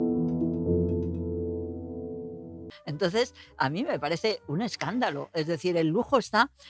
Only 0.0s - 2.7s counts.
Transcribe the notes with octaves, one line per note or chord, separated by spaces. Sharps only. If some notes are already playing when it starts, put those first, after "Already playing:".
Already playing: F2 E3 B3 E4
E3
E3
F2
F2